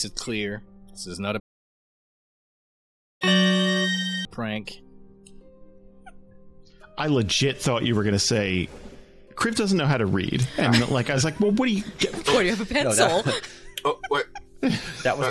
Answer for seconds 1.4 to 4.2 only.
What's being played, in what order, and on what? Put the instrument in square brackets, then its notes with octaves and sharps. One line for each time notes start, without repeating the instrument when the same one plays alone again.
[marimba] F#3 [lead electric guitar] F#4 D5 [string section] G6 A#6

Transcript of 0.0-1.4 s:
it clear this is not a